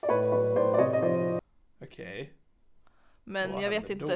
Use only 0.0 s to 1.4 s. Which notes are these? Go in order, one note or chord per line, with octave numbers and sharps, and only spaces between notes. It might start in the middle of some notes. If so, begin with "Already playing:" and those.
D5
A2 B4 C#5
F#3 B4 C#5
A2 C5 D5
D5
C3 C#5 D#5
D#5
F3 C5 D5